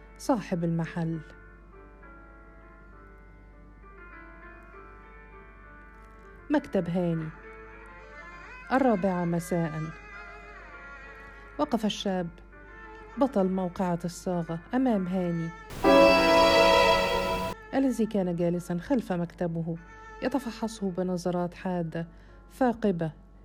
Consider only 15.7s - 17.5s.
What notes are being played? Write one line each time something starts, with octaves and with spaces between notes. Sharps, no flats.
F#3 C#4 E4 G4 A#4 B4 E5 B5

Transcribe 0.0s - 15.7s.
صاحب المحل. مكتب هاني. الرابعة مساء. وقف الشاب. بطل موقعة الصاغة أمام هاني.